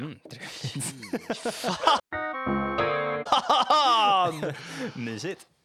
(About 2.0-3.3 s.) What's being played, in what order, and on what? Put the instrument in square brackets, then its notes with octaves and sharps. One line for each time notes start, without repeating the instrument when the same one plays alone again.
[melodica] D#4 F#5 [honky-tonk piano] A#6
[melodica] C4 C#6
[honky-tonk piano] C#2
[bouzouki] D3 A#3 [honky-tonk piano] D#6 G#6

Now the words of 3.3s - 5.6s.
Mysigt.